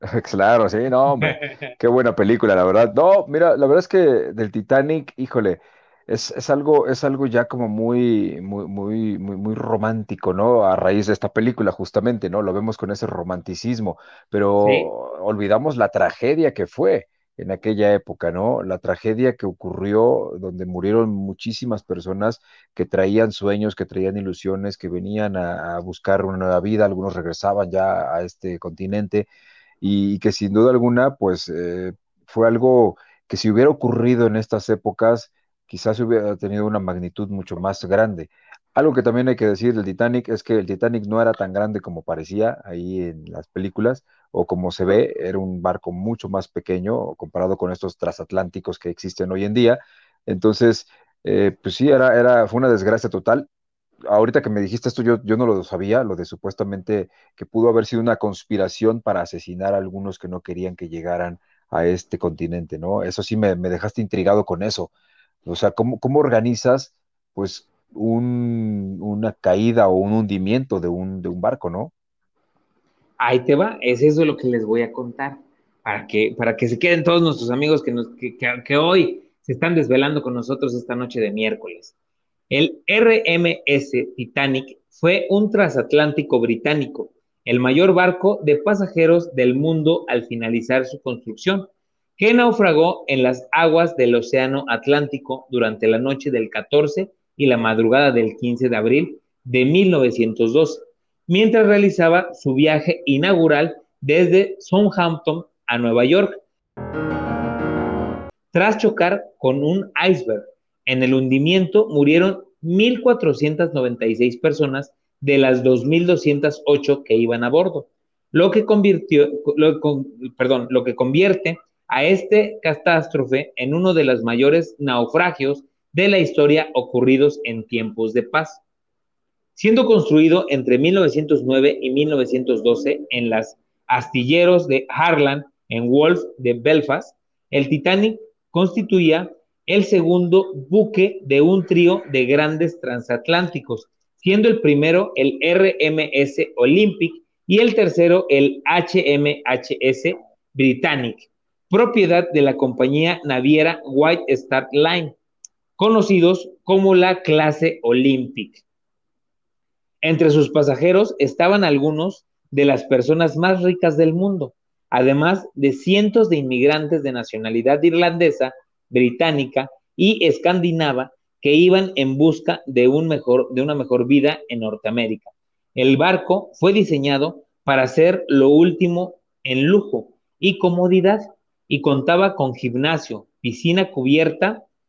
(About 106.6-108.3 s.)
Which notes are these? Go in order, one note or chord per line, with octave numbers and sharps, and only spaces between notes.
E1
D#3 C#4
E2 B3
E1 A#3
E1 A#3
D#3 F#3
D#2 F#3
G#3
E1
B3
C#4